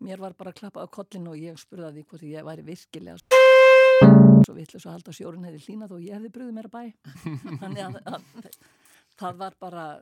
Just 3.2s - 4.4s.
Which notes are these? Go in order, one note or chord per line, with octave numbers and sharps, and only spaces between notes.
C5
C#3 G3 A3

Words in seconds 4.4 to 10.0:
svo vittlis að halda sjórin hefði hlínað og ég hefði brúðið mér að bæ þannig að, að það var bara,